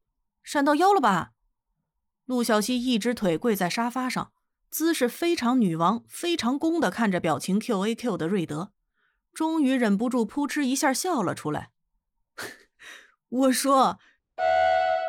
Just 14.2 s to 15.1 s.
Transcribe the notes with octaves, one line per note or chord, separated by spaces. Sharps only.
E5 F#5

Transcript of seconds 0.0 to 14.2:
闪到腰了吧？陆小西一只腿跪在沙发上，姿势非常女王、非常攻的看着表情 Q A Q 的瑞德，终于忍不住扑哧一下笑了出来。我说